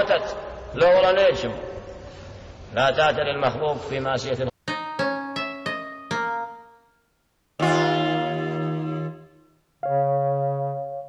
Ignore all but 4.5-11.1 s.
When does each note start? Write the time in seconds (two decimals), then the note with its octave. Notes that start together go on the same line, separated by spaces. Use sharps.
4.68 D#4
4.99 C#4
5.36 E5
5.66 D#5
6.11 A#3
7.59 D#2 F4
9.83 C#3 C#5 F5